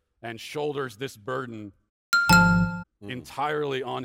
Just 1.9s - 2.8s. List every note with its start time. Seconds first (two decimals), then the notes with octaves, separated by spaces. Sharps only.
2.13 F6
2.29 G#1 F3 A5 F6